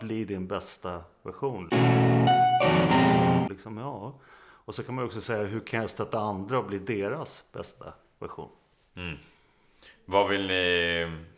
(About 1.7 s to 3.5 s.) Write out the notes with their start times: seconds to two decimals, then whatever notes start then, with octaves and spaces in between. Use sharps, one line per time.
1.72 B2 E3 G3 A3 C#4 F#4
2.27 F#5
2.60 F2 D#3 F#4 C#5 D5
2.89 F2 B2 G#3 C4 G4 A#5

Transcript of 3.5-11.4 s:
Liksom, ja. Och så kan man också säga, hur kan jag stötta andra och bli deras bästa version? Vad vill ni,